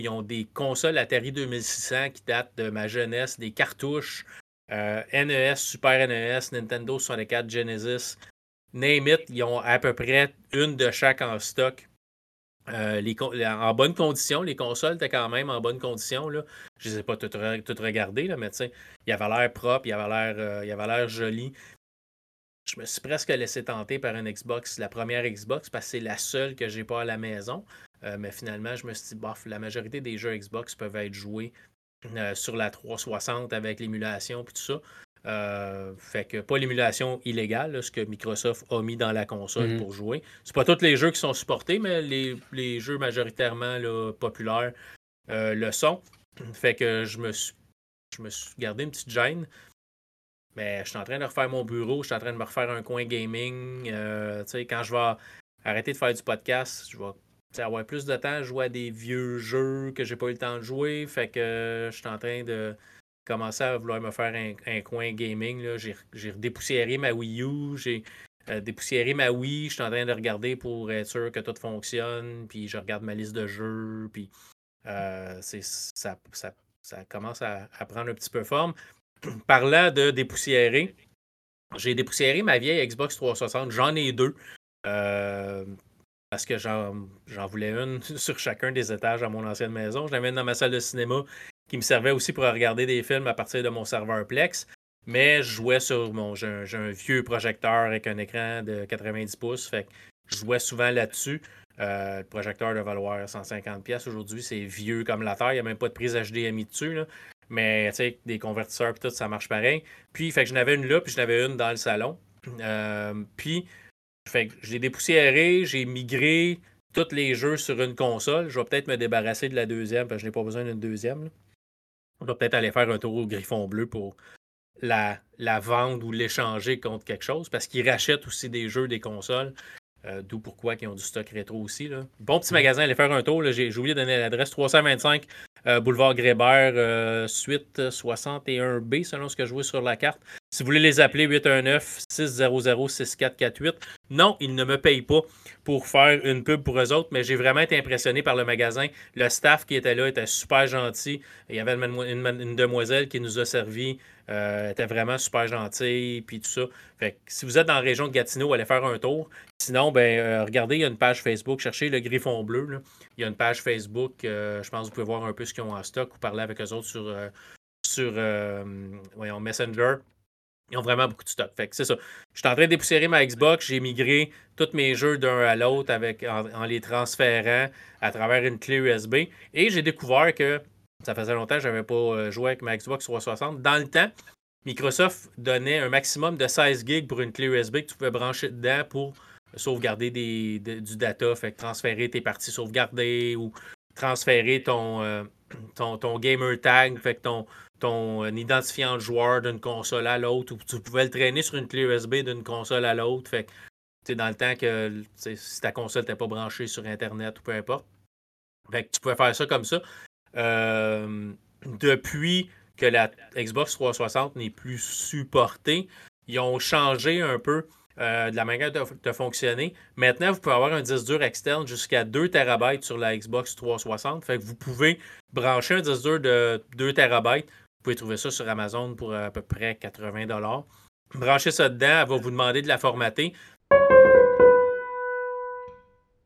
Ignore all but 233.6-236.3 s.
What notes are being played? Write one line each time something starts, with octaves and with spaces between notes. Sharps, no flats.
C#5
C5
C5
B4
B4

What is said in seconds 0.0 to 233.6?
Ils ont des consoles Atari 2600 qui datent de ma jeunesse, des cartouches, euh, NES, Super NES, Nintendo 64, Genesis. Name it, ils ont à peu près une de chaque en stock. Euh, en bonne condition, les consoles étaient quand même en bonne condition. Je ne les ai pas toutes, regardées, mais il avait l'air propre, il avait l'air joli je me suis presque laissé tenter par une Xbox, la première Xbox, parce que c'est la seule que j'ai pas à la maison. Euh, mais finalement, je me suis dit, bof, la majorité des jeux Xbox peuvent être joués euh, sur la 360 avec l'émulation et tout ça. Euh, fait que pas l'émulation illégale, ce que Microsoft a mis dans la console mhm. pour jouer. C'est pas tous les jeux qui sont supportés, mais les, jeux majoritairement populaires le sont. Fait que je me suis, je me suis gardé une petite gêne. Mais je suis en train de refaire mon bureau, je suis en train de me refaire un coin gaming. Quand je vais arrêter de faire du podcast, je vais avoir plus de temps à jouer à des vieux jeux que j'ai pas eu le temps de jouer. Fait que je suis en train de commencer à vouloir me faire un, coin gaming. J'ai dépoussiéré ma Wii U, j'ai dépoussiéré ma Wii. Je suis en train de regarder pour être sûr que tout fonctionne. Puis je regarde ma liste de jeux. Puis ça, ça, commence à, à, prendre un petit peu forme. Parlant de dépoussiérer, j'ai dépoussiéré ma vieille Xbox 360. J'en ai deux. Euh, parce que j'en voulais une sur chacun des étages à mon ancienne maison. J'avais une dans ma salle de cinéma qui me servait aussi pour regarder des films à partir de mon serveur Plex. Mais je jouais sur mon. J'ai un, vieux projecteur avec un écran de 90 pouces. Fait que je jouais souvent là-dessus. Euh, le projecteur de valoir 150$ aujourd'hui. C'est vieux comme la terre. Il n'y a même pas de prise HDMI dessus. Mais tu sais, des convertisseurs et tout, ça marche pareil. Puis, fait que j'en avais une là, puis j'en avais une dans le salon. Euh, puis, fait que je l'ai dépoussiéré, j'ai migré tous les jeux sur une console. Je vais peut-être me débarrasser de la deuxième, parce que je n'ai pas besoin d'une deuxième. On va peut-être aller faire un tour au Griffon Bleu pour la, la vendre ou l'échanger contre quelque chose, parce qu'ils rachètent aussi des jeux des consoles. Euh, d'où pourquoi ils ont du stock rétro aussi. Là. Bon petit magasin, allez faire un tour. J'ai oublié de donner l'adresse 325 euh, boulevard Grébert, euh, suite 61B, selon ce que je vois sur la carte. Si vous voulez les appeler, 819-600-6448. Non, ils ne me payent pas pour faire une pub pour eux autres, mais j'ai vraiment été impressionné par le magasin. Le staff qui était là était super gentil. Il y avait une, demoiselle qui nous a servi. Euh, était vraiment super gentille, puis tout ça. Fait si vous êtes dans la région de Gatineau, allez faire un tour. Sinon, ben, euh, regardez, il y a une page Facebook, cherchez le Griffon Bleu. Il y a une page Facebook, euh, je pense que vous pouvez voir un peu ce qu'ils ont en stock ou parler avec eux autres sur, sur Messenger. Ils ont vraiment beaucoup de stock. Fait c'est ça. Je suis en train de dépoussiérer ma Xbox. J'ai migré tous mes jeux d'un à l'autre en, les transférant à travers une clé USB. Et j'ai découvert que ça faisait longtemps que je n'avais pas joué avec ma Xbox 360. Dans le temps, Microsoft donnait un maximum de 16 gigs pour une clé USB que tu pouvais brancher dedans pour sauvegarder du data, transférer tes parties sauvegardées ou transférer ton, euh, gamer tag, ton, euh, identifiant de joueur d'une console à l'autre, ou tu pouvais le traîner sur une clé USB d'une console à l'autre. Dans le temps que si ta console n'était pas branchée sur Internet ou peu importe. Fait que tu pouvais faire ça comme ça. Euh, depuis que la Xbox 360 n'est plus supportée, ils ont changé un peu euh, de la manière de, fonctionner. Maintenant, vous pouvez avoir un disque dur externe jusqu'à 2 TB sur la Xbox 360. Fait que vous pouvez brancher un disque dur de 2 TB. Vous pouvez trouver ça sur Amazon pour à peu près 80 Branchez ça dedans, elle va vous demander de la formater.